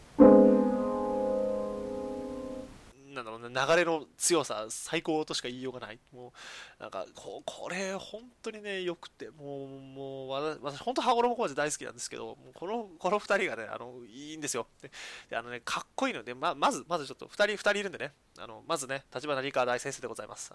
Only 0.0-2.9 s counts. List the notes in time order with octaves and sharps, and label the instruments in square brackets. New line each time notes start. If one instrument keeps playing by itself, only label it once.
[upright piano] G#3 B3 C4 D4